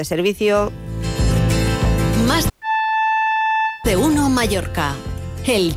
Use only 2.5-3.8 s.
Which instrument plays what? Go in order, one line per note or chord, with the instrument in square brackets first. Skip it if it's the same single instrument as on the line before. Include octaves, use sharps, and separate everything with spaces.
[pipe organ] A5